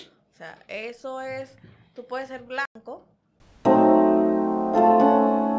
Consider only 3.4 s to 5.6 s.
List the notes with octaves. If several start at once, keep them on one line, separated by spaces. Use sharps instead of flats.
F#3 A3 C4 D#4
A3 F4 A4 F5
C#4 F#5